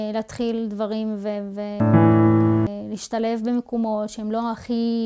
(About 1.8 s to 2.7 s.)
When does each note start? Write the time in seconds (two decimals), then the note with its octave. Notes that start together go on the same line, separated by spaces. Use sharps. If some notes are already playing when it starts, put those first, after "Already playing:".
Already playing: A2 D4
1.93 E3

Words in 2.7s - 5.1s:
ולהשתלב במקומות שהם לא הכי,